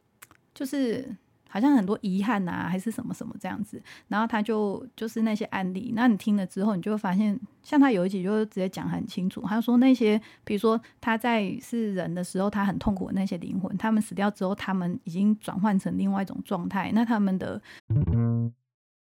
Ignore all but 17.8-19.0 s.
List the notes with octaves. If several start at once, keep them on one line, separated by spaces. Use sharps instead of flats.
A2
D3
F#2
E2
A#2